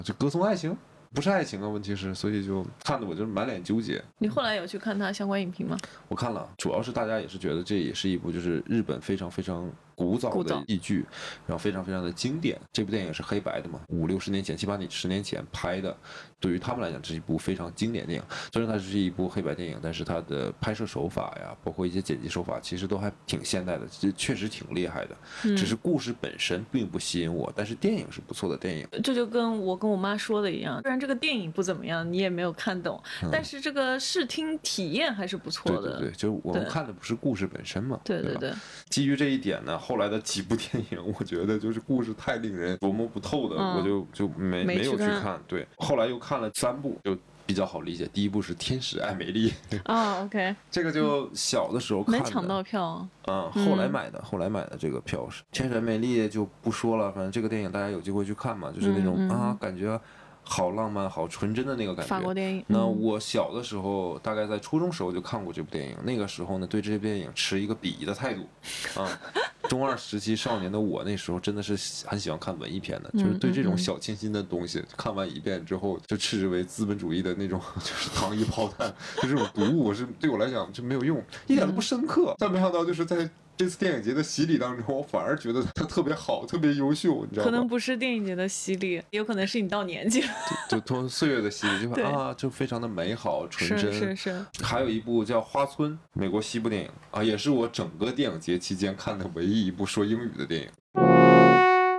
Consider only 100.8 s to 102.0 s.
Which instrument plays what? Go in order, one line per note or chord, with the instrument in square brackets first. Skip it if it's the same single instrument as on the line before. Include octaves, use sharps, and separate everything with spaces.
[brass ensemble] C#2 C#3 F3 A#3 F#4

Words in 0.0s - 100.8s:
就歌颂爱情，不是爱情的，问题是，所以就看的我就满脸纠结。你后来有去看他相关影评吗？我看了，主要是大家也是觉得这也是一部就是日本非常非常古早的古早译剧，然后非常非常的经典。这部电影是黑白的嘛，五六十年前、七八年十年前拍的，对于他们来讲，这是一部非常经典电影。虽然它是一部黑白电影，但是它的拍摄手法呀，包括一些剪辑手法，其实都还挺现代的，这确实挺厉害的。嗯只是故事本身并不吸引我，但是电影是不错的电影。这就跟我跟我妈说的一样，虽然这个电影不怎么样，你也没有看懂，但是这个视听体验还是不错的。嗯对对对，就是我们看的不是故事本身嘛，吧对对对。基于这一点呢，后来的几部电影，我觉得就是故事太令人琢磨不透的，嗯。我就就没没去有去看。看。对，后来又看了三部，就比较好理解。第一部是《天使爱美丽》，啊，OK，这个就小的时候看的，没抢到票。嗯，后来买的，后来买的这个票是《天使爱美丽》就不说了，反正这个电影大家有机会去看嘛，就是那种、嗯嗯。啊，感觉好浪漫、好纯真的那个感觉。法国电影。那嗯我小的时候，大概在初中时候就看过这部电影，那个时候呢，对这部电影持一个鄙夷的态度啊。中二时期少年的我，那时候真的是很喜欢看文艺片的，就是对这种小清新的东西，看完一遍之后就斥之为资本主义的那种， 就是糖衣炮弹，就这种毒物是对我来讲就没有用，一点都不深刻。但没想到就是在。这次电影节的洗礼当中，我反而觉得他特别好，特别优秀，你知道吗？可能不是电影节的洗礼，也有可能是你到年纪了。就通过岁月的洗礼，就啊，就非常的美好纯真。是是，还有一部叫《花村》，美国西部电影啊，也是我整个电影节期间看的唯一一部说英语的电影。